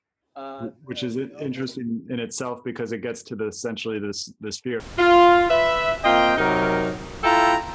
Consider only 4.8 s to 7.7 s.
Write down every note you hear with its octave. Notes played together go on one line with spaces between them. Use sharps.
F4
B4 E5
A#3 C4 F4 D#5 G5
C3 F#3 D#4 A#4
E4 F4 A4 E5 G5 A#5